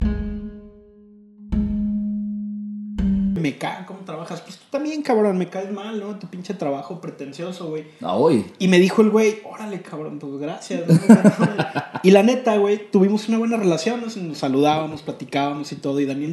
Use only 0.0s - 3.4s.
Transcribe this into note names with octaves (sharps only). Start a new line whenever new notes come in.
A3
G#3
G#3
G3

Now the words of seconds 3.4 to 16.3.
Me caga cómo trabajas. Pues tú también, cabrón, me caes mal, ¿no? Tu pinche trabajo pretencioso, güey. uy. Y me dijo el güey, órale, cabrón, pues gracias. ¿no? y la neta, güey, tuvimos una buena relación, nos, nos saludábamos, platicábamos y todo. Y Daniel